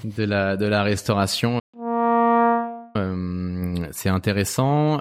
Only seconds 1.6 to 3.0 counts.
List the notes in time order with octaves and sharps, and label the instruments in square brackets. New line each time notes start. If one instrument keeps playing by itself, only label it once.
[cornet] A#3